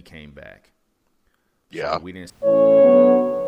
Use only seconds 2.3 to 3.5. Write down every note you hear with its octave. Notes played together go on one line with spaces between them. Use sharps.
A2 E3 A3 C#4 C#5
D3 F#3 B3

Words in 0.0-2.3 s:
came back. Yeah. we didn't